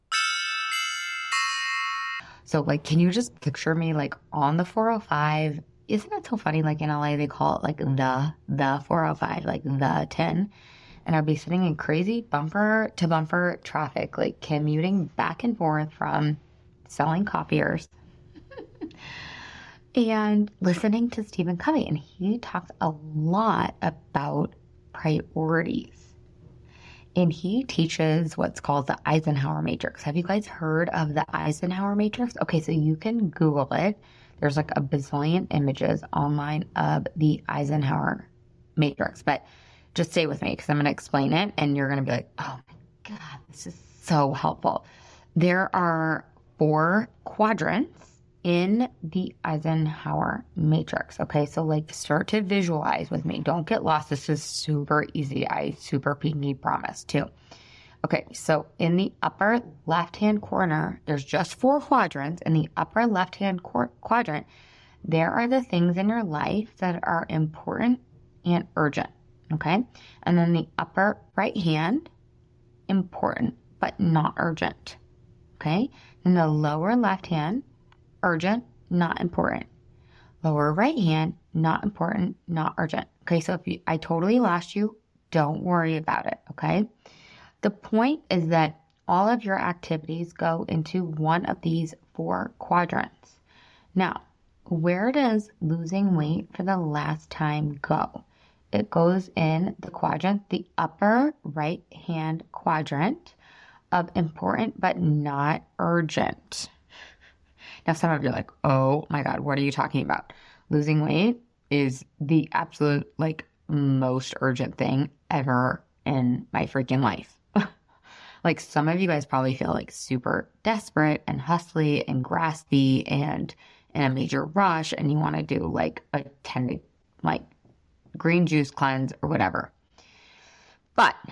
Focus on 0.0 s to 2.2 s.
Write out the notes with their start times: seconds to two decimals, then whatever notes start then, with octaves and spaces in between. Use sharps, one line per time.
0.12 E6 F6 G6 A6 C#7 E7
0.72 C7 E7 F#7
1.32 C#6 E6 A#6 C7 E7